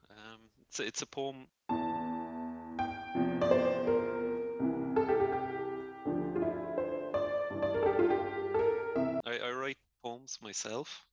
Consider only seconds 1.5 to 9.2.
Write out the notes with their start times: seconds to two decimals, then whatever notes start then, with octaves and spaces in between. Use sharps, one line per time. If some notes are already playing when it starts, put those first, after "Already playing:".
1.69 E2 E3 A5
2.79 G5
3.15 E2 C3 F3
3.41 D5
3.51 C5
3.87 A#4
4.60 C2 C3 E3
4.96 A4
5.09 G4
5.20 G4
5.32 G4
6.05 D2 D3 F3
6.36 F4
6.42 E4
6.78 C5
7.14 D5
7.50 G2 E3
7.62 D5
7.74 A#4
7.83 A4
7.86 G4
7.99 F4
8.10 G4
8.54 A4
8.59 A#4
8.96 C3 E3 E5